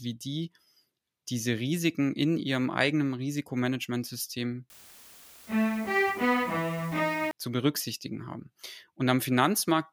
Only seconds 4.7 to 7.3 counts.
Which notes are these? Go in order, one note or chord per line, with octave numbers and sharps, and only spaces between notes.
A3
G4
B3
E3
D#4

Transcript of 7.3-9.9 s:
zu berücksichtigen haben. Und am Finanzmarkt